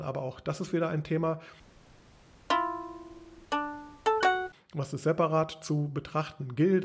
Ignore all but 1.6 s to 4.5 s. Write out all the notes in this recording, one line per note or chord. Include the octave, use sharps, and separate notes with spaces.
E4 F4
D4
A4
F#4 F#5